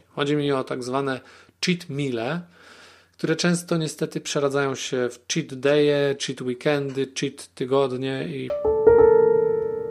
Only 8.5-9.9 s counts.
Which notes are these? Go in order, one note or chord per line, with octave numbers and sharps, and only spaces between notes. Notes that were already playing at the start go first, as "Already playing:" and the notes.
Already playing: D5
A4
A#4
A4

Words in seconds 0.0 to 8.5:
Chodzi mi o tak zwane cheat meale, które często niestety przeradzają się w cheat daye, cheat weekendy, cheat tygodnie i